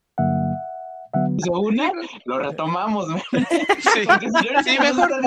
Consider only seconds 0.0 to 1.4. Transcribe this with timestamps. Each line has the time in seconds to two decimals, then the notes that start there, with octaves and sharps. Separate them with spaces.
0.18 G2 D3 F#3 A#3 E5 F#5
1.14 D3 F#3 B3 E5 F#5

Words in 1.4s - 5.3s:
se una, lo retomamos, güey. Sí, sí mejor.